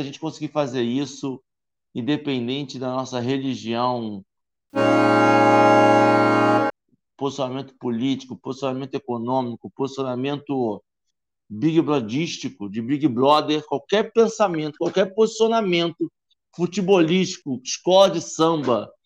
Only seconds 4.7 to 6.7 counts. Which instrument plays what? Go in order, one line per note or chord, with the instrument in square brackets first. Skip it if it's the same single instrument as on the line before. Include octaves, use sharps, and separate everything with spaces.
[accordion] A#2 G#3 C#4 D#4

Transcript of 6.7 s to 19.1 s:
posicionamento político, posicionamento econômico, posicionamento big brothístico, de Big Brother, qualquer pensamento, qualquer posicionamento futebolístico, escola de samba,